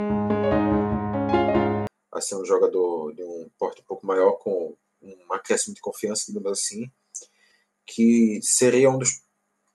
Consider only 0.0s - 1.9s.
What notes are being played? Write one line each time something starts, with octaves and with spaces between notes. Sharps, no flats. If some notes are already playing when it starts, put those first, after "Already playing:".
Already playing: G#3
G#2
G#3
C#5
G#2 D#4 D#5
G#2
G#2
C#4
G#5
G#3 F4 F5
D#5
G#2 F4 F5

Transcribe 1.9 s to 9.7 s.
a ser um jogador de um porte um pouco maior, com um acréscimo de confiança, digamos assim, que seria um dos,